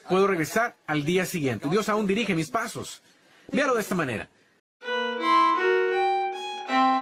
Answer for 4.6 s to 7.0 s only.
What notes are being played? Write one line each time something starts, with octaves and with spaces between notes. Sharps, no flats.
A#3 B4
E4 C6
F#4 A#4
G5
G#5
C4 E5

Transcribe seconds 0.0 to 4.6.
Puedo regresar al día siguiente. Dios aún dirige mis pasos. Véalo de esta manera.